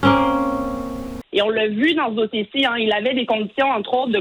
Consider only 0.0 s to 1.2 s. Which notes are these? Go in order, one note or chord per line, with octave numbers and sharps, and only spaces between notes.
A#3 C4 C#4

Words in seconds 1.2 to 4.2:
Et on l'a vu dans ce dossier-ci, hein, il avait des conditions, entre autres, de